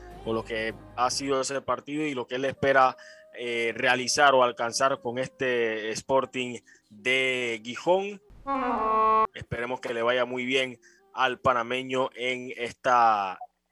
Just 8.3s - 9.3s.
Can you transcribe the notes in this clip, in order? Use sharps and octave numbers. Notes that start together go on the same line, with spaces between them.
C#4
C4
B3
A#3
A3